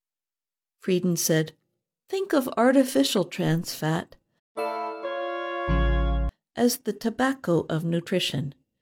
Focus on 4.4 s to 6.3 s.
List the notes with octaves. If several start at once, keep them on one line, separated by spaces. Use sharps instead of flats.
A3 E4 A4 D5 F5
F4 C#5
A1 C#3 F3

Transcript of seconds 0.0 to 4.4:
Frieden said, Think of artificial trans fat